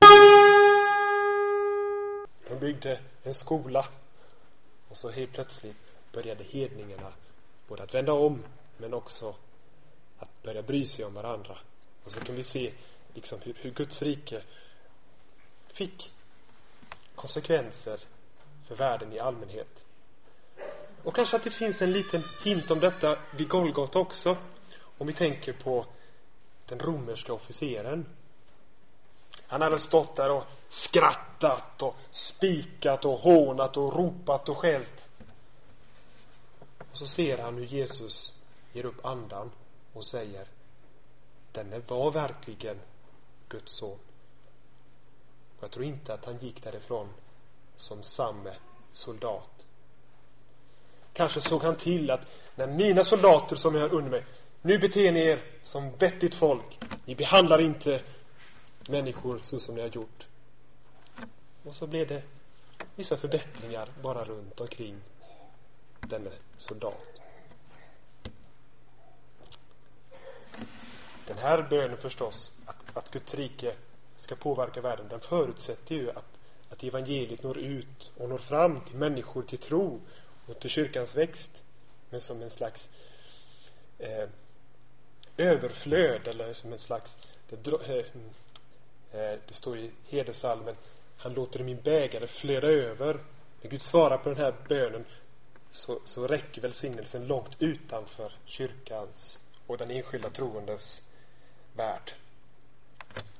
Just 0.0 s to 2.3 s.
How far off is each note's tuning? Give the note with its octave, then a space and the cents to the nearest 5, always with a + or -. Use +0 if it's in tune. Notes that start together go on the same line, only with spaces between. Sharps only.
G#4 -30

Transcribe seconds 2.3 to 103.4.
De byggde en skola. Och så helt plötsligt började hedningarna både att vända om men också att börja bry sig om varandra. Och så kan vi se liksom hur, hur Guds rike fick konsekvenser för världen i allmänhet. Och kanske att det finns en liten hint om detta vid Golgata också. Om vi tänker på den romerska officeren. Han hade stått där och skrattat och spikat och hånat och ropat och skällt. Och så ser han hur Jesus ger upp andan och säger Denne var verkligen Guds son. Och jag tror inte att han gick därifrån som samme soldat. Kanske såg han till att när mina soldater som jag har under mig nu beter ni er som vettigt folk. Ni behandlar inte människor så som ni har gjort. Och så blev det vissa förbättringar bara runt omkring denne soldat. Den här bönen förstås, att, att Guds rike ska påverka världen, den förutsätter ju att, att evangeliet når ut och når fram till människor till tro och till kyrkans växt. Men som en slags eh, överflöd eller som en slags det, eh, eh, det står i hedersalmen han låter min bägare flöda över. När Gud svarar på den här bönen så, så räcker välsignelsen långt utanför kyrkans och den enskilda troendes värld.